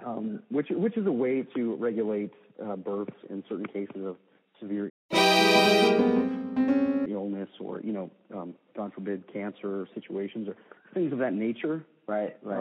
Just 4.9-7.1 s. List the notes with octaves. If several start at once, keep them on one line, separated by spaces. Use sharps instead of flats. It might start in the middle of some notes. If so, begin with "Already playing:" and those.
F#3 E4 G4 B4 D#5 G5
G#3
G3
G#3
A#3
B3
C4
C4
C#4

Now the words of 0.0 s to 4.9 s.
um, which which is a way to regulate uh, births in certain cases of severe